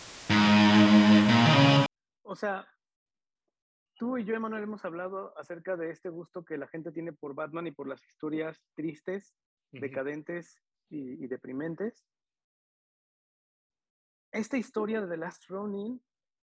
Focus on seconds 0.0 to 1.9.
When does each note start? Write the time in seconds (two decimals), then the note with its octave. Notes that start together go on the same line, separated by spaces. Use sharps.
0.30 G#2
1.29 A#2
1.45 D#3
1.53 C#3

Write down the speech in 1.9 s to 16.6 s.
O sea, tú y yo, Emanuel, hemos hablado acerca de este gusto que la gente tiene por Batman y por las historias tristes, decadentes y, y deprimentes. Esta historia de The Last Ronin